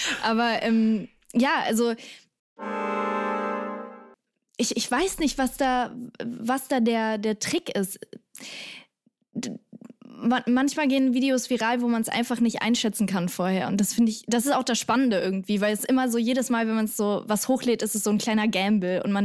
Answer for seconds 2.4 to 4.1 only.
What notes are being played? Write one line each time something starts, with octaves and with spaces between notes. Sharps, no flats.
G#3 A#3 D4 G4 A4 C5